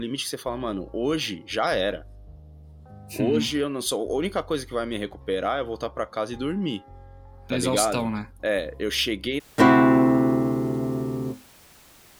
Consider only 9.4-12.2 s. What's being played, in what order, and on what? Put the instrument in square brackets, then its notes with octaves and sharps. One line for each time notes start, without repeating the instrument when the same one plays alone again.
[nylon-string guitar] D2 C3 C4 E4 F#4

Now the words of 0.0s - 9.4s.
limite que você fala, mano, hoje já era. Sim. Hoje eu não sou. A única coisa que vai me recuperar é voltar para casa e dormir. Tá exaustão, né? É, eu cheguei